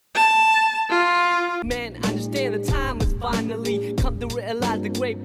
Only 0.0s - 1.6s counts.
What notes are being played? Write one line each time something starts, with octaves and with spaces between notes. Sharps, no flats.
A5
F4